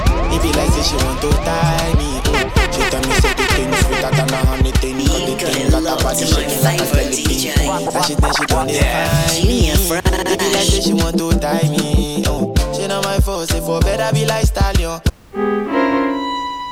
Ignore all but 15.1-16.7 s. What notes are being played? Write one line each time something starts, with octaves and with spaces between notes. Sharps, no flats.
G#3 B3 G4 G#4
C#4 D4 E4 F4 A#4 C5
B5